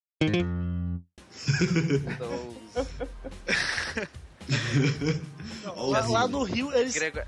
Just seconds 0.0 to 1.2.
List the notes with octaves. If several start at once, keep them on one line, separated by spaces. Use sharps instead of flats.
D#3
G#2
F3
F2